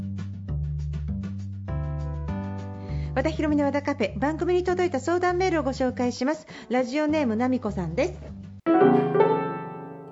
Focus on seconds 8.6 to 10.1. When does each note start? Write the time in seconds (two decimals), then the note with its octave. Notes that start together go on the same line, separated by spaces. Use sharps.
8.66 E4
8.74 F#4
8.80 E2 C#3 G3 G4
9.14 G4
9.20 A4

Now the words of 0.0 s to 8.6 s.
和田博美の和田カフェ。番組に届いた相談メールをご紹介します。ラジオネームなみこさんです。